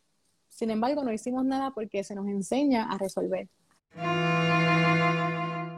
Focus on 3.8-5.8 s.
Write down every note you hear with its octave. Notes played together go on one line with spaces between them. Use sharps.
E3 F4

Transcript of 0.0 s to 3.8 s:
Sin embargo, no hicimos nada porque se nos enseña a resolver.